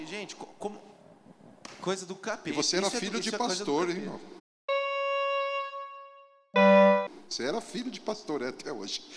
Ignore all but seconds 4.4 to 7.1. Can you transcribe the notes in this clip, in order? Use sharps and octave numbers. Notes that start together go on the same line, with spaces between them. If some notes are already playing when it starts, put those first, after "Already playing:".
C#5
G3 B4